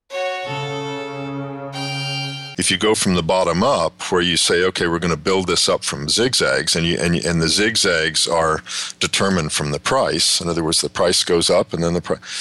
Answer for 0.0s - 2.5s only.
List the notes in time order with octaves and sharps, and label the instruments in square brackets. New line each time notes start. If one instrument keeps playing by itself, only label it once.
[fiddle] F#4 C#5
[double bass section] C#3 [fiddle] A4
[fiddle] G5 F6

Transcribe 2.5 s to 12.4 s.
If you go from the bottom up, where you say, okay, we're going to build this up from zigzags, and you, and, and the zigzags are determined from the price. In other words, the price goes up, and then the,